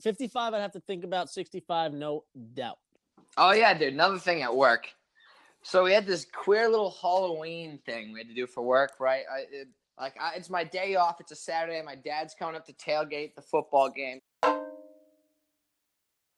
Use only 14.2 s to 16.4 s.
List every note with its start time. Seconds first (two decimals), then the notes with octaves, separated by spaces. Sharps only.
14.43 D4 D#4 C5